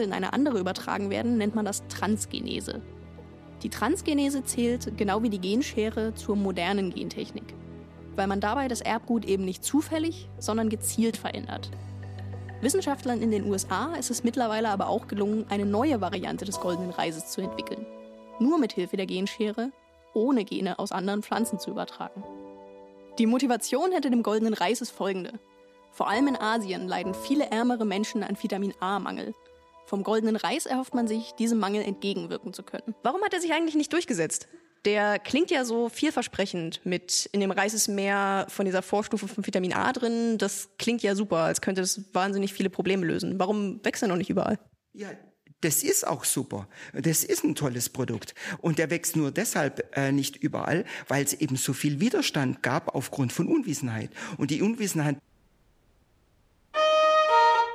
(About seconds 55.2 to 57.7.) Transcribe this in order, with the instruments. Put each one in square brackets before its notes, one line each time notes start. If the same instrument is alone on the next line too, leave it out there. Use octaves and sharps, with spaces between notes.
[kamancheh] D#5
[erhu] A#4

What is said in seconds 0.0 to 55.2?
in eine andere übertragen werden, nennt man das Transgenese. Die Transgenese zählt, genau wie die Genschere, zur modernen Gentechnik, weil man dabei das Erbgut eben nicht zufällig, sondern gezielt verändert. Wissenschaftlern in den USA ist es mittlerweile aber auch gelungen, eine neue Variante des goldenen Reises zu entwickeln. Nur mit Hilfe der Genschere, ohne Gene aus anderen Pflanzen zu übertragen. Die Motivation hinter dem goldenen Reis ist folgende. Vor allem in Asien leiden viele ärmere Menschen an Vitamin A-Mangel. Vom goldenen Reis erhofft man sich, diesem Mangel entgegenwirken zu können. Warum hat er sich eigentlich nicht durchgesetzt? Der klingt ja so vielversprechend mit in dem Reis ist mehr von dieser Vorstufe von Vitamin A drin. Das klingt ja super, als könnte das wahnsinnig viele Probleme lösen. Warum wächst er noch nicht überall? Ja, das ist auch super. Das ist ein tolles Produkt. Und der wächst nur deshalb äh, nicht überall, weil es eben so viel Widerstand gab aufgrund von Unwissenheit. Und die Unwissenheit